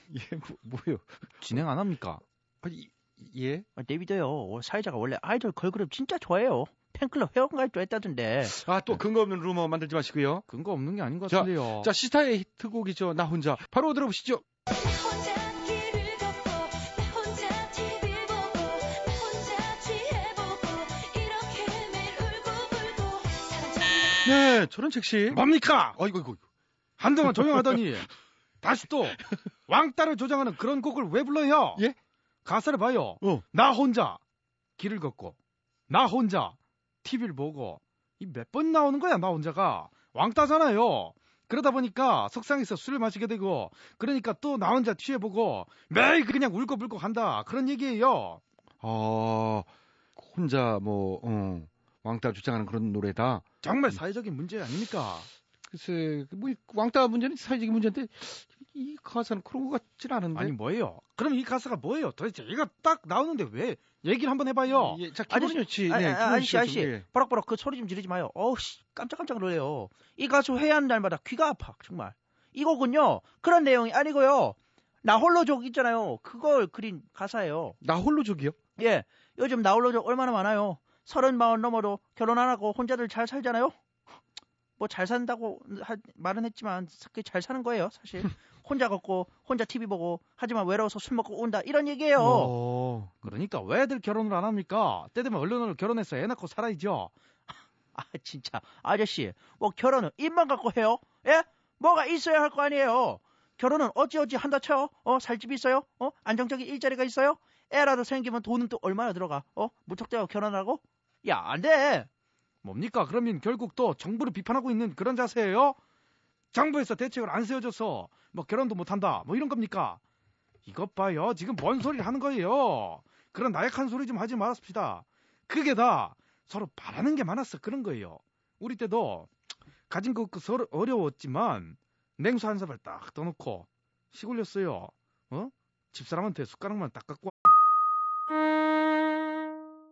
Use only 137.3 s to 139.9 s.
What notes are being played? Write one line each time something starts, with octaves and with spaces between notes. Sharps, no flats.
D#6
D#4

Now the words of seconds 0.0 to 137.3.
예, 뭐, 뭐요? 진행 안 합니까? 아니, 예? 아, 내 믿어요. 사회자가 원래 아이돌 걸그룹 진짜 좋아해요. 팬클럽 회원가입도 했다던데. 아, 또 근거 없는 루머 만들지 마시고요. 근거 없는 게 아닌 것 자, 같은데요. 자, 시타의 히트곡이죠. 나 혼자. 바로 들어보시죠. 네, 저런 책시. 뭡니까? 아이고, 이고 한동안 조용하더니 다시 또 왕따를 조장하는 그런 곡을 왜 불러요? 예? 가사를 봐요. 어. 나 혼자 길을 걷고 나 혼자 TV를 보고 이몇번 나오는 거야 나 혼자가 왕따잖아요. 그러다 보니까 석상에서 술을 마시게 되고 그러니까 또나 혼자 취해보고 매일 그냥 울고불고 한다 그런 얘기예요. 아, 혼자 뭐, 어, 왕따 주장하는 그런 노래다. 정말 사회적인 문제 아닙니까? 글쎄, 뭐, 이 왕따 문제는 사회적인 문제인데, 이 가사는 그런 것 같진 않은데. 아니 뭐예요? 그럼 이 가사가 뭐예요? 도대체 이거 딱 나오는데 왜 얘기를 한번 해봐요. 예, 자, 아저씨, 씨. 아, 네, 아, 아저씨, 아저씨, 좀, 예. 버럭버럭 그 소리 좀 지르지 마요. 어우, 씨, 깜짝깜짝 놀래요. 이 가수 회의하는 날마다 귀가 아파, 정말. 이 곡은요, 그런 내용이 아니고요. 나 홀로족 있잖아요. 그걸 그린 가사예요. 나 홀로족이요? 예, 요즘 나 홀로족 얼마나 많아요. 서른 마흔 넘어도 결혼 안 하고 혼자들 잘 살잖아요. 뭐잘 산다고 하- 말은 했지만 그게 잘 사는 거예요, 사실. 혼자 걷고 혼자 TV 보고 하지만 외로워서 술 먹고 온다 이런 얘기예요. 어. 그러니까 왜들 결혼을 안 합니까? 때 되면 얼른을 결혼해서 애 낳고 살아야죠. 아 진짜 아저씨 뭐 결혼은 입만 갖고 해요? 예? 뭐가 있어야 할거 아니에요. 결혼은 어찌어찌 한다 쳐? 어 살집 있어요? 어 안정적인 일자리가 있어요? 애라도 생기면 돈은 또 얼마나 들어가? 어 무턱대고 결혼하고? 야안 돼. 뭡니까? 그러면 결국 또 정부를 비판하고 있는 그런 자세예요? 정부에서 대책을 안 세워줘서 뭐 결혼도 못한다 뭐 이런 겁니까? 이것 봐요. 지금 뭔 소리를 하는 거예요. 그런 나약한 소리 좀 하지 말았습시다. 그게 다 서로 바라는 게 많았어 그런 거예요. 우리 때도 가진 거 서로 어려웠지만 냉수 한 사발 딱 떠놓고 시골렸어요. 어? 집사람한테 숟가락만 딱 갖고